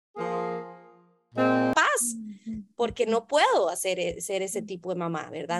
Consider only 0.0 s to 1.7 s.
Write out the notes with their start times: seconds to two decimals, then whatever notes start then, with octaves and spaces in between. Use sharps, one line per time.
0.16 F3 A#3 G#4
1.35 A#2 G#3 C4